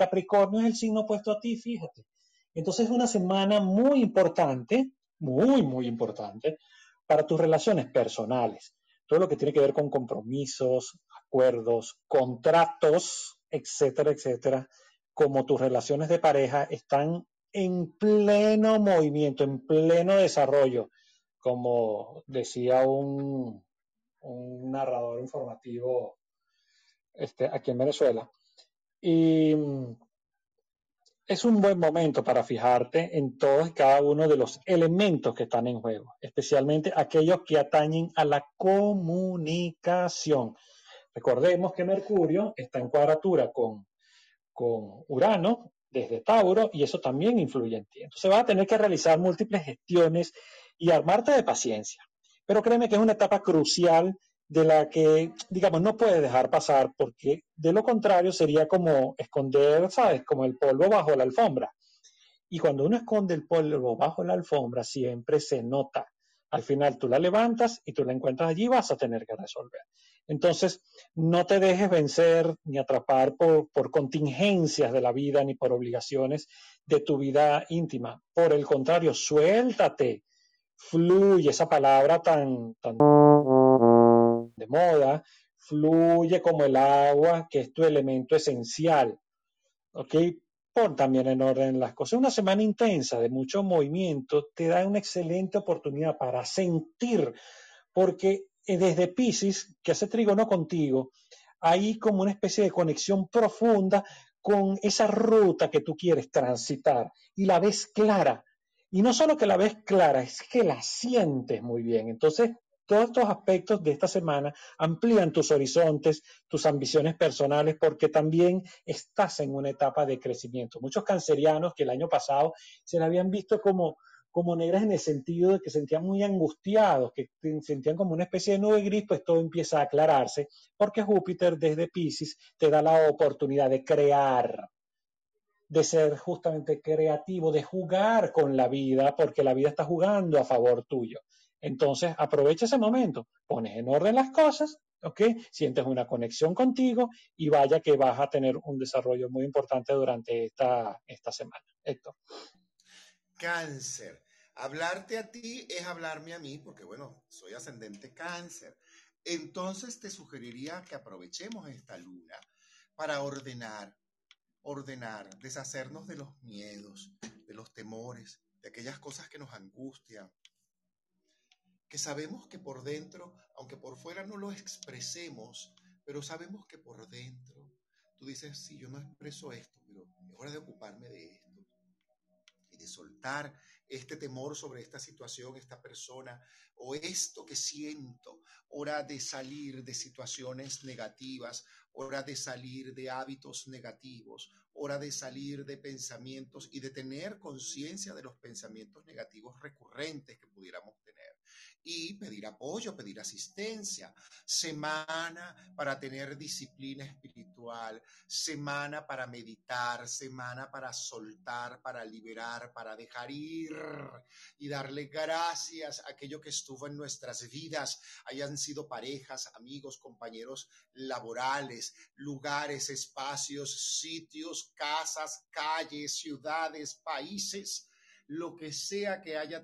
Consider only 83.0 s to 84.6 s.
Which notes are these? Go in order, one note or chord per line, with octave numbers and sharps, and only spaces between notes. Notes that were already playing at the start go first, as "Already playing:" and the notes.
Already playing: D3
C3
A#2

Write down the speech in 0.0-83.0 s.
Capricornio es el signo opuesto a ti, fíjate. Entonces es una semana muy importante, muy, muy importante, para tus relaciones personales. Todo lo que tiene que ver con compromisos, acuerdos, contratos, etcétera, etcétera, como tus relaciones de pareja están en pleno movimiento, en pleno desarrollo, como decía un, un narrador informativo este, aquí en Venezuela. Y es un buen momento para fijarte en todos y cada uno de los elementos que están en juego, especialmente aquellos que atañen a la comunicación. Recordemos que Mercurio está en cuadratura con, con Urano desde Tauro y eso también influye en ti. Entonces vas a tener que realizar múltiples gestiones y armarte de paciencia. Pero créeme que es una etapa crucial de la que, digamos, no puedes dejar pasar porque de lo contrario sería como esconder, ¿sabes? Como el polvo bajo la alfombra. Y cuando uno esconde el polvo bajo la alfombra, siempre se nota. Al final tú la levantas y tú la encuentras allí, vas a tener que resolver. Entonces, no te dejes vencer ni atrapar por, por contingencias de la vida ni por obligaciones de tu vida íntima. Por el contrario, suéltate, fluye esa palabra tan, tan